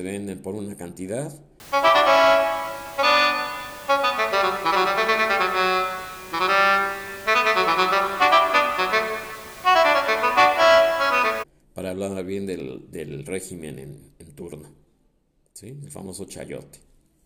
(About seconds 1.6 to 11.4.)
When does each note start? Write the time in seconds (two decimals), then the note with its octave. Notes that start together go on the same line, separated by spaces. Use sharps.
1.73 C#4
1.84 E4 G4
1.94 D4 F#4
2.05 C#4 E4
2.99 C#4
3.03 B3 D4
3.89 C#4
4.04 B3
4.18 A3
4.33 G3
4.43 F#3
4.65 E3
4.72 G3
4.76 F#3
4.86 G3
4.97 A3
5.08 A3
5.19 A3
5.30 G3
5.40 F#3
5.51 F#3
6.33 E3
6.40 F#3
6.48 G3
7.27 A3
7.35 B3
7.46 A3
7.56 F#3
7.67 E3
7.78 F#3
7.92 G3
8.21 D4 F#4
8.32 E4 G4
8.54 B3 D4
8.78 F#3
8.93 A3
9.66 F#4
9.75 E4
9.84 D4
9.94 C#4
10.08 A3
10.23 B3
10.37 D4 F#4
10.58 C#4 E4
10.99 C#4
11.12 B3
11.24 A3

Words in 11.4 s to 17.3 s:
para hablar bien del, régimen en, turno. ¿Sí? El famoso chayote.